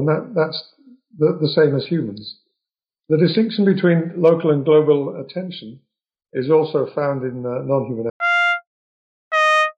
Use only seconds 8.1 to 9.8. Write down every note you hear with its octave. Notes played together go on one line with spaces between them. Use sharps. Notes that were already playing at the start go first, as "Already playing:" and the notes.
F5
D#5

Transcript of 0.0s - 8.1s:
and that that's the, the same as humans. The distinction between local and global attention is also found in uh, non-human